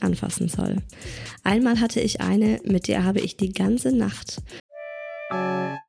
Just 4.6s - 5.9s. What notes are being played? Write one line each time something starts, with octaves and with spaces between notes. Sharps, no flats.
D5 E5
C#3 F#3 G#5 A5 D6 E6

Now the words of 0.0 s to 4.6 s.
anfassen soll. Einmal hatte ich eine, mit der habe ich die ganze Nacht,